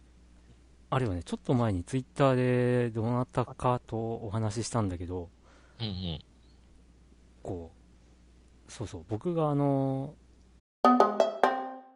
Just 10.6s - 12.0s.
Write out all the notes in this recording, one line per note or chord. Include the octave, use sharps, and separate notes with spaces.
B3
G#3
E5
C4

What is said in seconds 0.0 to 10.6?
あれはね、ちょっと前にツイッターでどなたかとお話ししたんだけど、うんうん。こう、そうそう、僕があの、